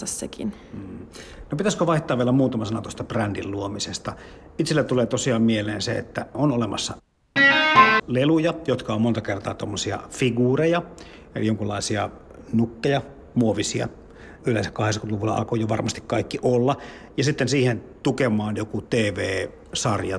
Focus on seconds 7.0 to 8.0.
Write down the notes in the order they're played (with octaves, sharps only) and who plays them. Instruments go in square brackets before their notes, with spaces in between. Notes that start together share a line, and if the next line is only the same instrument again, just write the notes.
[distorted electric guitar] C#4
D#4
[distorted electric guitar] A3 [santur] C6